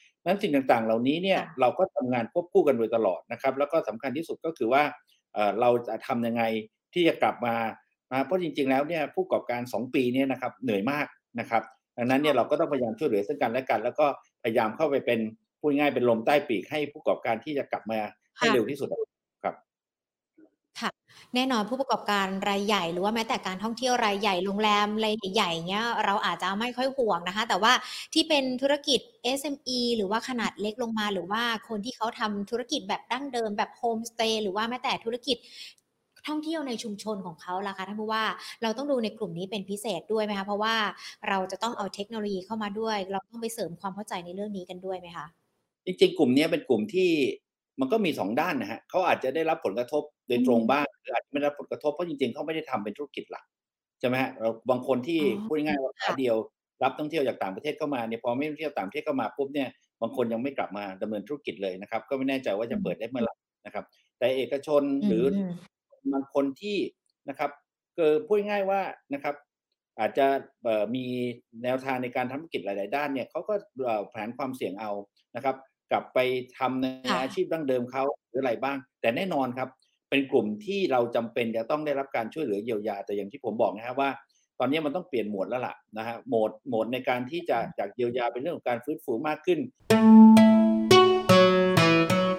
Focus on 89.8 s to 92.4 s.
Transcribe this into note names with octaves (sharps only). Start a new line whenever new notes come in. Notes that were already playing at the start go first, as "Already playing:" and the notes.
A3
E4
F#4
F#3
E3
F#3